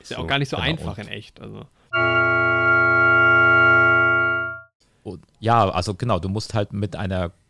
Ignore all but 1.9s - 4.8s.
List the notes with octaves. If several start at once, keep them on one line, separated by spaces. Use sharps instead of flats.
F2 A#2 E5 C#6 F6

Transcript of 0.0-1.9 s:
Ist ja auch gar nicht so genau, einfach und- in echt. Also.